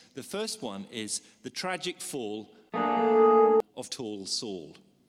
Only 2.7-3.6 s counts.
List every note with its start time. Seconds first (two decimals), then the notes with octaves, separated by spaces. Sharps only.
2.74 A3 A#3 D4 G#4
2.98 A4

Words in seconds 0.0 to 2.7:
The first one is the tragic fall